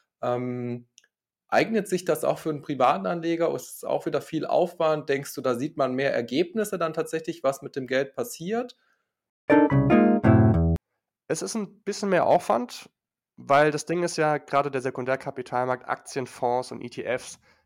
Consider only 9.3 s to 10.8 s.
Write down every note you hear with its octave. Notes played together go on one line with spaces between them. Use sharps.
D4 D#4 A4 A#4 D5
C2 C#3 B5
G#3 A#3 D#4 F4
F#2 A2 C3 F#3 E4
E2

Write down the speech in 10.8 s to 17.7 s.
Es ist ein bisschen mehr Aufwand, weil das Ding ist ja, gerade der Sekundärkapitalmarkt, Aktienfonds und ETFs,